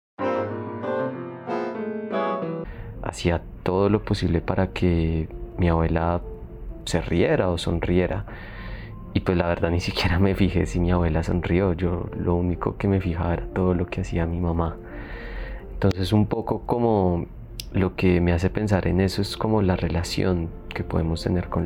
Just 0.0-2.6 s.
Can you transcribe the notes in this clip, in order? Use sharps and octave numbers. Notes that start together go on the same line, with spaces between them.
G2 A#2 G3 C4
G#2
A#2
A#2
B2 A3 D4 G4 C5
C3
F3
F3 G#3 A#3 B3 E4
A3
G#3
G3 G#3 B3 E4 G#4 C#5
F#3
E3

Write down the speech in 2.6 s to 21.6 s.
hacía todo lo posible para que mi abuela se riera o sonriera. Y pues la verdad ni siquiera me fijé si mi abuela sonrió, yo lo único que me fijaba era todo lo que hacía mi mamá. Entonces un poco como lo que me hace pensar en eso es como la relación que podemos tener con